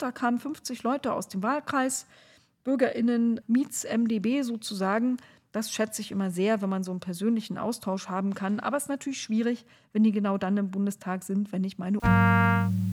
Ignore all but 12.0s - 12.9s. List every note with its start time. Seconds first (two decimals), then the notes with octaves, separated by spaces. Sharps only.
12.04 G#2 F#3 A#3